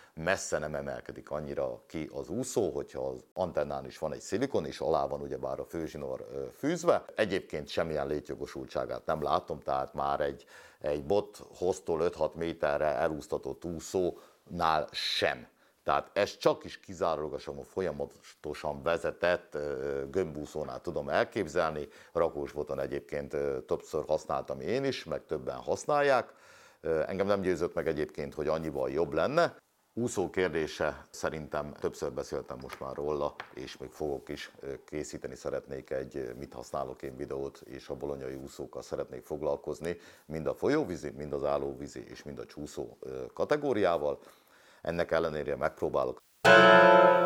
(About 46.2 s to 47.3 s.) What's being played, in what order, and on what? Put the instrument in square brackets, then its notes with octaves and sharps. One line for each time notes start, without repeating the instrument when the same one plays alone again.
[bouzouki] F3 F#3 E4 A4